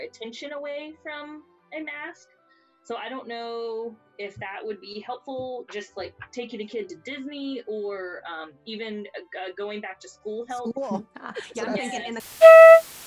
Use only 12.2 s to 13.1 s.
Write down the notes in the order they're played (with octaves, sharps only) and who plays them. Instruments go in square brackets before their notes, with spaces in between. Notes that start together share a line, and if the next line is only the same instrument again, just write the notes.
[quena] E5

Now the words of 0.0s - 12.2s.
attention away from a mask. So I don't know if that would be helpful, just like taking a kid to Disney or um, even uh, going back to school help. School. Uh, yeah, I'm thinking in the